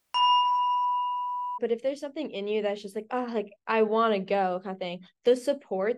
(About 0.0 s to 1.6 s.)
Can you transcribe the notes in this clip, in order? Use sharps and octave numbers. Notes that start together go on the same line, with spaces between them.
B5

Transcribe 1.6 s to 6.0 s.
But if there's something in you that's just like oh like i want to go kind of thing the support